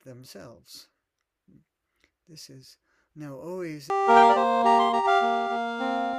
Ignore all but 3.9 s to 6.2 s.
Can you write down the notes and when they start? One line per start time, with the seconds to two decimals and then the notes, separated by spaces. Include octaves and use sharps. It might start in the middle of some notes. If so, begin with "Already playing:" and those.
Already playing: G4
4.08 A#3 A#4
4.16 G5
4.22 F5
4.29 D5
4.36 A#3 C5
4.64 G4 A#5
4.79 C6
4.93 G4 A#5
5.07 F5
5.22 A#3
5.50 A#3
5.80 C4